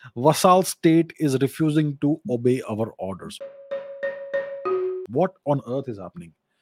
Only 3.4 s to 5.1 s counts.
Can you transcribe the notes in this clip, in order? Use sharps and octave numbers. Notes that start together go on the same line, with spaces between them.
C#5
C#5
C#5
C#5
F#4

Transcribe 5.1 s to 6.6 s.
What on earth is happening?